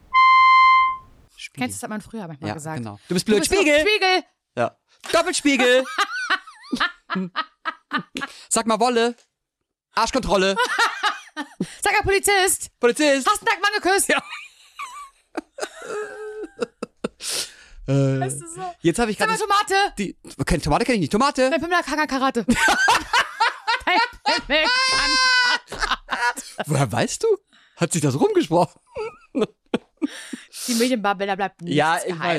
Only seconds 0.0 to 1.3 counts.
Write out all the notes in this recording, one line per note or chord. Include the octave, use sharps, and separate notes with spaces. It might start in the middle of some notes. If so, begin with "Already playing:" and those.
C6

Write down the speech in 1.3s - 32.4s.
Spiegel. Kennst du, das hat man früher manchmal ja, gesagt. genau. Du bist blöd. Du bist Spiegel! Spiegel. Ja. Doppelspiegel! Sag mal Wolle. Arschkontrolle. Sag mal, Polizist. Polizist. Hast du einen Nacktmann geküsst? Ja. Äh, Weißt du so? jetzt habe ich gerade Tomate. die keine Tomate kenne ich nicht. Tomate. Dein Pimmel kann Karate. Dein Pimmel kann. Woher weißt du? Hat sich das rumgesprochen? Die Medienbubble, da bleibt nichts ja, ich geheim.